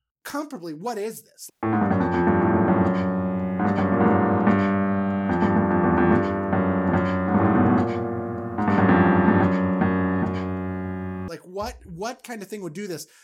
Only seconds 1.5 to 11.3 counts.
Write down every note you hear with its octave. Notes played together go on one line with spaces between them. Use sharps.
A2
G#2
G2
F#2
F2
F2
G2
A2
F#2
F#2
G#2
G2
F#2
A#2
G#2
G2
G2
F2
G2
G2
F2
E2
F2
G2
F#2
F2
F#2
G#2
G2
A2
G#2
B2
B2
A#2
G#2
G2
F#2
F2
G2
F#2
F#2
F#2